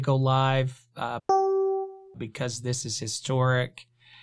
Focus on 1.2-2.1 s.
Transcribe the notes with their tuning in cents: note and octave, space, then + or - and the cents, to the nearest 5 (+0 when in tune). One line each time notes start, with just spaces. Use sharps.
G4 -25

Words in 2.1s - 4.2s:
because this is historic,